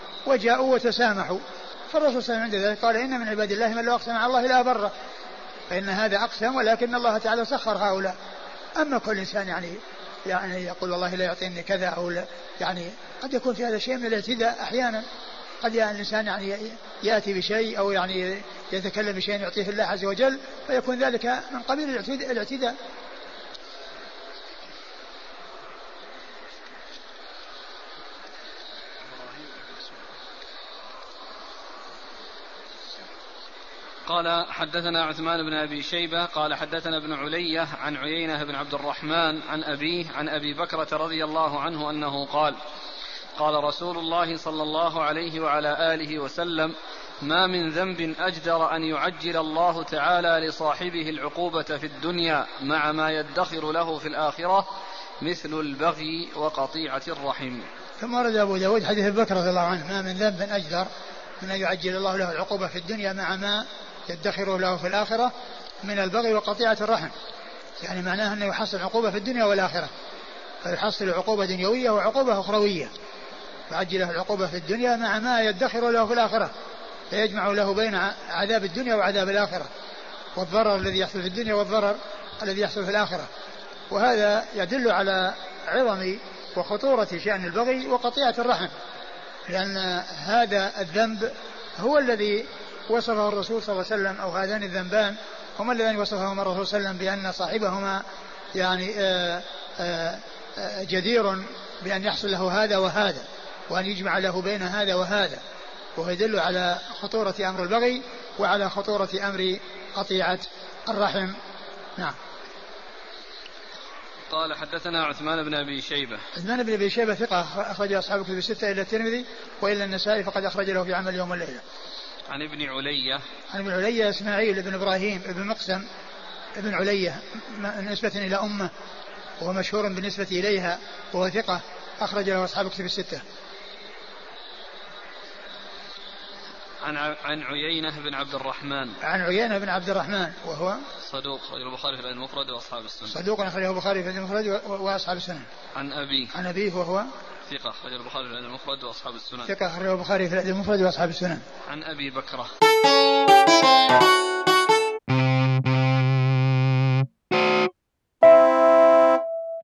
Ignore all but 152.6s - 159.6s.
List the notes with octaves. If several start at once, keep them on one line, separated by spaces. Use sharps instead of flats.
A4
C#4
G4
E4
C4
B2
F#4
F#4
A4
C3
C3
F#4 C5
C4 E4 E5